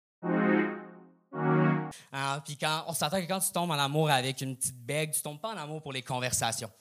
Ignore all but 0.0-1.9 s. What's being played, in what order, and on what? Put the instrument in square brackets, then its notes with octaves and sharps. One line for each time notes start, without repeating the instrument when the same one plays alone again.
[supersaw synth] F3 G#3 C4 D#4 F#4
D#3 F#3 A#3 C#4 F#4